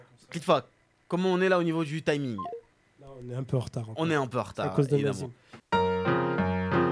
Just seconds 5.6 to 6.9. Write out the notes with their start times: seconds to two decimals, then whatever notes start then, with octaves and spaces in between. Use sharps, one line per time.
5.72 F#2 A#4 A#5
6.05 C#3 F3 C4
6.38 F#2
6.71 C#3 F3 C4